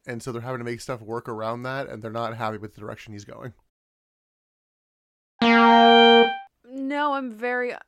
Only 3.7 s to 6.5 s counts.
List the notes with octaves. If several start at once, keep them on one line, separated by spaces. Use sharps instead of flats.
A#3 G5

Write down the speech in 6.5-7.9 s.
no, I'm very